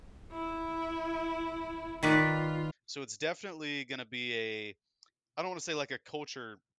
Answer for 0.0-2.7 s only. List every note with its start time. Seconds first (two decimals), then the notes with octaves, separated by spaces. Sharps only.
0.32 E4
2.03 D#3 F4 B4 D5